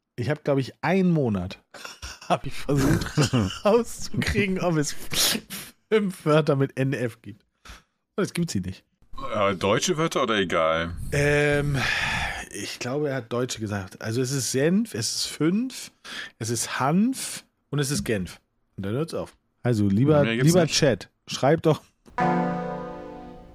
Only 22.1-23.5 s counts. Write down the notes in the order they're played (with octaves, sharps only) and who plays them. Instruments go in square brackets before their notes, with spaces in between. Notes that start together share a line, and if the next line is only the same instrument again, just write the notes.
[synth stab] D3 F3 B3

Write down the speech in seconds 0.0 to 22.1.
Ich habe, glaube ich, einen Monat habe ich versucht rauszukriegen, ob es fünf Wörter mit NF gibt. Und es gibt sie nicht. Aber deutsche Wörter oder egal? Ähm, ich glaube, er hat deutsche gesagt. Also es ist Senf, es ist fünf, es ist Hanf und es ist Genf. Und dann hört es auf. Also lieber, lieber Chat, schreibt doch